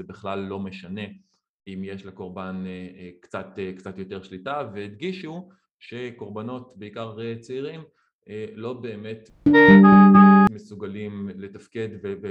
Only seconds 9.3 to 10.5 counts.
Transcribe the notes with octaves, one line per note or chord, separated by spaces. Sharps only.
D4
A#4
G3
G#4
G3
G3 G#4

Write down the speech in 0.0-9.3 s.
בכלל לא משנה אם יש לקורבן אה, אה, קצת, קצת יותר שליטה והדגישו שקורבנות בעיקר צעירים אה, לא באמת